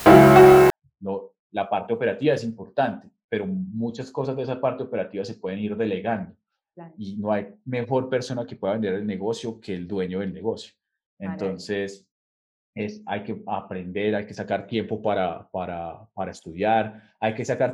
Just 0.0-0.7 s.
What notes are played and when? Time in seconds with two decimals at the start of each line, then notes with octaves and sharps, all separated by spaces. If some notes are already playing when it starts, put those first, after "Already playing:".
0.06 C#2 C#3 F#3 E4
0.36 F#4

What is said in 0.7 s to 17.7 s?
No, la parte operativa es importante, pero muchas cosas de esa parte operativa se pueden ir delegando. Y no hay mejor persona que pueda vender el negocio que el dueño del negocio. Entonces, es, hay que aprender, hay que sacar tiempo para, para, para estudiar, hay que sacar